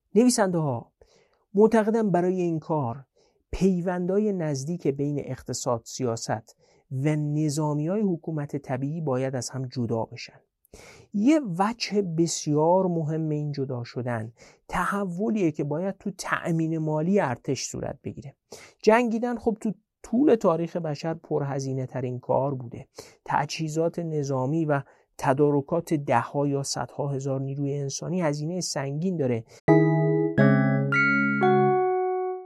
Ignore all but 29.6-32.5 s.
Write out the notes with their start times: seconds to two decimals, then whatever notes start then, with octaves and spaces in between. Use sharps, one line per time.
29.68 D#3 E4 G#4 B6
30.38 C#3 G#3 C4 C#4 E5 G#6
30.92 F6 B6 C#7
31.41 F#4 F#5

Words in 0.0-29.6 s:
نویسنده ها معتقدن برای این کار پیوندای نزدیک بین اقتصاد سیاست و نظامی های حکومت طبیعی باید از هم جدا بشن. یه وجه بسیار مهم این جدا شدن تحولیه که باید تو تأمین مالی ارتش صورت بگیره. جنگیدن خب تو طول تاریخ بشر پرهزینه ترین کار بوده. تجهیزات نظامی و تدارکات دهها یا صدها هزار نیروی انسانی هزینه سنگین داره